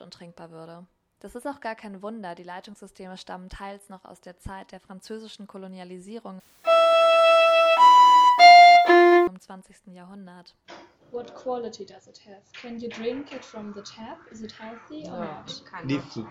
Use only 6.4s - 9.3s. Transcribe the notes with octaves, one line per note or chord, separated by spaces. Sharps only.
E5
B5
F5
F4